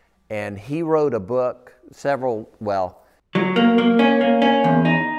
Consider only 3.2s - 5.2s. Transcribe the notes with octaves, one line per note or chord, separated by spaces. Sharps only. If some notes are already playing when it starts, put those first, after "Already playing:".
F#3
A#3
A#3
C#4
A#3
C#4
E2
D#4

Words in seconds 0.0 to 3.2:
And he wrote a book, several, well,